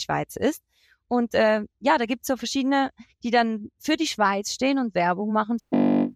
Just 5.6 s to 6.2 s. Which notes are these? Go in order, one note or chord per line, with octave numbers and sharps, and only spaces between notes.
G1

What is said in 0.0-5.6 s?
Schweiz ist. Und äh, ja, da gibt's so verschiedene, die dann für die Schweiz stehen und Werbung machen